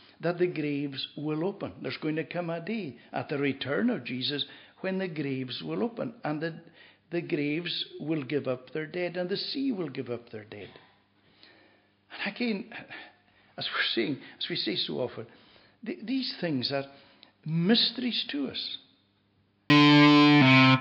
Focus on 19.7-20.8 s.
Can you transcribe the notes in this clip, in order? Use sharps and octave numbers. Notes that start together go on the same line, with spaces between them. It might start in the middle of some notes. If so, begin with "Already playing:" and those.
Already playing: D3
C3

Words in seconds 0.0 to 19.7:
that the graves will open. There's going to come a day at the return of Jesus when the graves will open and the, the graves will give up their dead and the sea will give up their dead. And again, as we're saying, as we say so often, these things are mysteries to us.